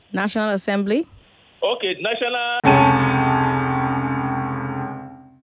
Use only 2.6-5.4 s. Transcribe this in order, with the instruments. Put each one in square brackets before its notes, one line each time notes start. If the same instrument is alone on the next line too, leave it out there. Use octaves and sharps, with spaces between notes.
[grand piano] F1 C#2 C#4 A5 D#7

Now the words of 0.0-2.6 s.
National Assembly. Okay, National